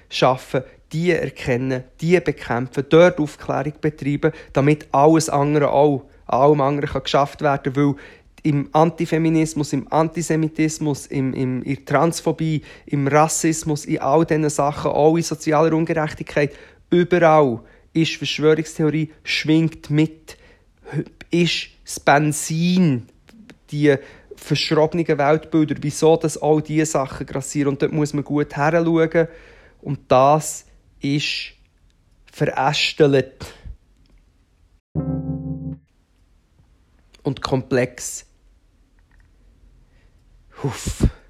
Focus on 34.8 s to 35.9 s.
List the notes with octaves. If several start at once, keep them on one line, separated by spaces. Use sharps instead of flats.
D#2 D3 E3 C4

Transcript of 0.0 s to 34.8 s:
arbeiten, die erkennen, die bekämpfen, dort Aufklärung betreiben, damit alles andere auch, allem anderen kann geschafft werden kann, weil im Antifeminismus, im Antisemitismus, im, im, in der Transphobie, im Rassismus, in all diesen Sachen, auch in sozialer Ungerechtigkeit, überall ist Verschwörungstheorie, schwingt mit, ist das Benzin, die verschrobenen Weltbilder, wieso das all diese Sachen grassieren. Und dort muss man gut heranschauen. Und das ist verästelt